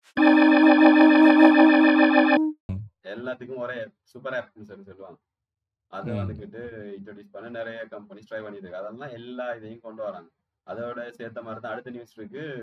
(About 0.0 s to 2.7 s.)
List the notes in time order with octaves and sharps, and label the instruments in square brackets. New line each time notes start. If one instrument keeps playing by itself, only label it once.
[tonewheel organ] C4 D5 G#5 [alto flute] D#4